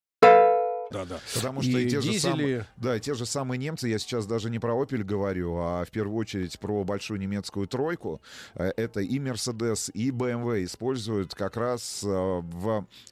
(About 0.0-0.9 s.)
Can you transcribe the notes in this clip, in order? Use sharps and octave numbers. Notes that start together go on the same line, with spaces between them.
A4 B4 F5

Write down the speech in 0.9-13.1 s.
Да, да, да. Потому что и, И те, же дизели. самые, да, те же самые немцы, я сейчас даже не про Opel говорю, а в первую очередь про большую немецкую тройку. Э, Это и Mercedes, и BMW используют как раз э, в